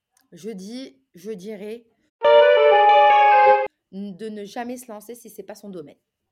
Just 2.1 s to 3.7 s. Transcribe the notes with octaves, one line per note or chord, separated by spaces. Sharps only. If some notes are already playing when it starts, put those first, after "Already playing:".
A#4 D5
B4
A4
G#4
D5
C#5
C5
G#4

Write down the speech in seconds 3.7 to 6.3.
de ne jamais se lancer si c'est pas son domaine.